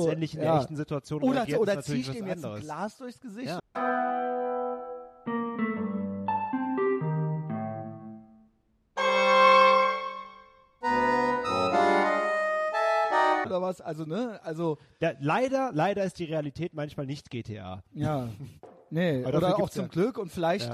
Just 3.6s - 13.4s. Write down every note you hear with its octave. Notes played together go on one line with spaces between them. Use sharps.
B3 E4 F#5 G5
A#3
A3
G2
A5
C4
G4
D#3
A2
G3 A4 C5 C#6
D2 B3 B4 A#5
F#2 A2 D#6 E6
G3 G#3 D4 F4 F5 F#5
D#5
A4 E5 G#5 A5
D#4 F#4 D5 D#5 F#5 G5